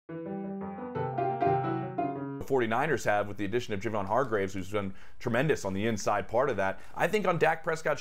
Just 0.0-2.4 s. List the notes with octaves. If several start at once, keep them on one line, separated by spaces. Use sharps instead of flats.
E3
G3
G3
F2
B3
C3 A4 B4
A#3
F4 G4
A#3
F4 G4
C3
F#3 E4 F#4
F#3
C#3 F4
C#3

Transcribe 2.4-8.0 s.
49ers have with the addition of Javon Hargraves, who's been tremendous on the inside part of that. I think on Dak Prescott's